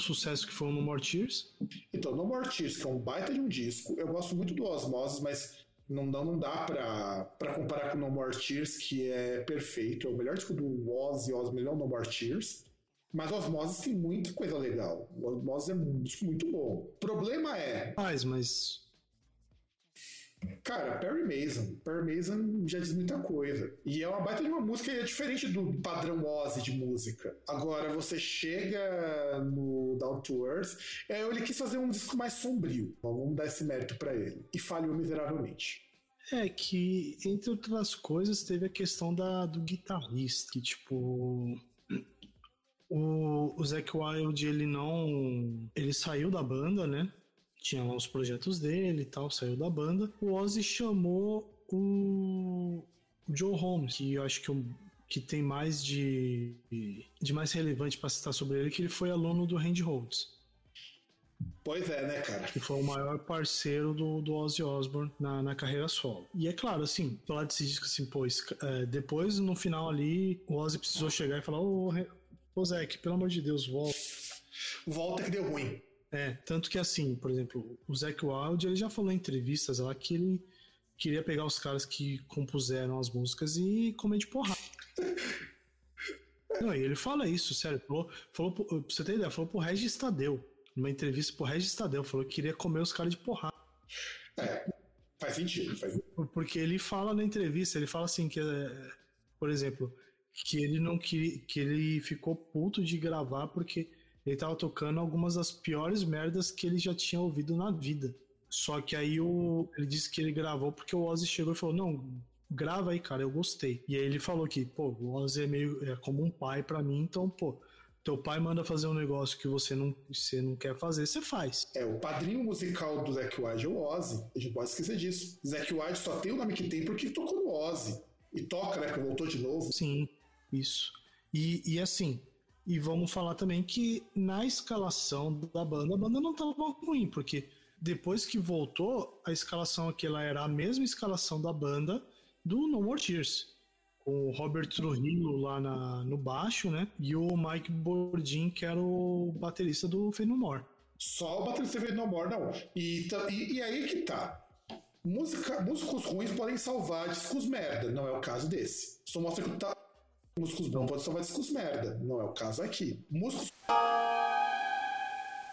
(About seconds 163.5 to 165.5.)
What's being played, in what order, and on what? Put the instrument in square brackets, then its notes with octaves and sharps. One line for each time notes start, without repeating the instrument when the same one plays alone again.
[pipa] A#3 G#4 [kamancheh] G5 G#5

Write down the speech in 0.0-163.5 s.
sucesso que foi o No More Tears. Então, No More Tears, que é um baita de um disco. Eu gosto muito do Osmosis, mas não dá, não dá pra, pra comparar com No More Tears, que é perfeito. É o melhor disco do Ozzy, Ozzy, melhor No More Tears. Mas Osmosis tem muita coisa legal. O Osmosis é um disco muito bom. O problema é. Mas, mas. Cara, Perry Mason. Perry Mason já diz muita coisa. E é uma baita de uma música é diferente do padrão Ozzy de música. Agora, você chega no Down to Earth, é, ele quis fazer um disco mais sombrio. Vamos dar esse mérito para ele. E falhou miseravelmente. É que, entre outras coisas, teve a questão da, do guitarrista, que tipo. O, o Zac Wild, ele não. Ele saiu da banda, né? Tinha lá os projetos dele e tal, saiu da banda. O Ozzy chamou o, Joe Holmes, que eu acho que, o, que tem mais de, de mais relevante para citar sobre ele, que ele foi aluno do Randy Rhodes. Pois é, né, cara? Que foi o maior parceiro do, do Ozzy Osbourne na, na carreira solo. E é claro, assim, falar desse disco assim, pô, é, depois no final ali, o Ozzy precisou chegar e falar: Ô, ô Zeke, pelo amor de Deus, volta. Volta que deu ruim. É, tanto que assim, por exemplo, o Zac Wild ele já falou em entrevistas lá que ele queria pegar os caras que compuseram as músicas e comer de porrada. Não, e ele fala isso, sério. Falou, falou pra você ter ideia, falou pro Regis Tadeu, numa entrevista pro Regis Tadeu, falou que queria comer os caras de porrada. É, faz sentido, faz Porque ele fala na entrevista, ele fala assim que, é, por exemplo, que ele não queria, que ele ficou puto de gravar porque ele tava tocando algumas das piores merdas que ele já tinha ouvido na vida. Só que aí o, ele disse que ele gravou porque o Ozzy chegou e falou: Não, grava aí, cara, eu gostei. E aí ele falou que, pô, o Ozzy é meio é como um pai para mim, então, pô, teu pai manda fazer um negócio que você não, você não quer fazer, você faz. É, o padrinho musical do Zack Wide é o Ozzy. A gente pode esquecer disso. Zack Wide só tem o nome que tem porque tocou no Ozzy. E toca, né? Porque voltou de novo. Sim, isso. E, e assim, e vamos falar também que na escalação da banda, a banda não tava ruim, porque depois que voltou, a escalação aqui ela era a mesma escalação da banda do No More Tears. Com o Robert Trujillo lá na, no baixo, né? E o Mike Bordin, que era o baterista do Fade No More. Só o baterista do More, não. E, e, e aí que tá. Música, músicos ruins podem salvar discos merda, não é o caso desse. Só mostra que tá, músicos bons podem salvar discos merda. Não é o caso aqui. Músicos